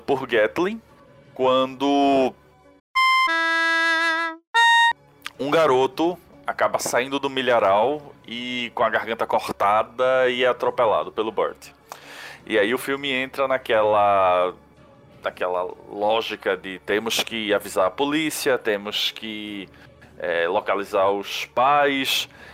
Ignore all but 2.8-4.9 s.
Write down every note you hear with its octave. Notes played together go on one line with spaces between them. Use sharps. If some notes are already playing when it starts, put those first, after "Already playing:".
C6
E4
A#5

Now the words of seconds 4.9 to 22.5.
um garoto acaba saindo do milharal e com a garganta cortada e é atropelado pelo Burt. E aí o filme entra naquela naquela lógica de temos que avisar a polícia, temos que é, localizar os pais.